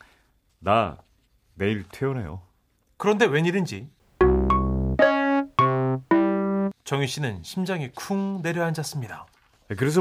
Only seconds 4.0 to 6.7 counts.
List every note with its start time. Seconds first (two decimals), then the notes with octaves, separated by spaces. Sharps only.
4.21 C2 F#4
4.50 C#6
4.99 C#4 C#5 D#5
5.59 C3 C#6
6.11 G3 E4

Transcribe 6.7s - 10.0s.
정희 씨는 심장이 쿵 내려앉았습니다. 그래서